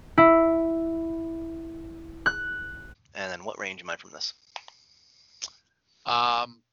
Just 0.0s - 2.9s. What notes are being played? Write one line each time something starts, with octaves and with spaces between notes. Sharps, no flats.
E4
F#6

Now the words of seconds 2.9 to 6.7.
then what range am I from this? Um,